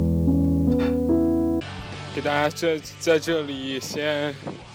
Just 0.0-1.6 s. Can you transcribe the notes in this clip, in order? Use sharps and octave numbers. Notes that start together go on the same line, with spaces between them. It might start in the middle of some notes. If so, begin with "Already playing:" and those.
Already playing: E2 G#3
C#4
B3
E4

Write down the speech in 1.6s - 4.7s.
给大家这在这里先